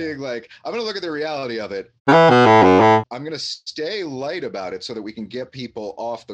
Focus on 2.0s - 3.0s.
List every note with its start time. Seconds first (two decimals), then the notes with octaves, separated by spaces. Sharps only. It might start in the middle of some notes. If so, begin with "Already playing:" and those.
2.08 C#3
2.13 E3
2.30 B2
2.46 A2
2.63 F#2
2.80 A2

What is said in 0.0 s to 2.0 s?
being like i'm going to look at the reality of it.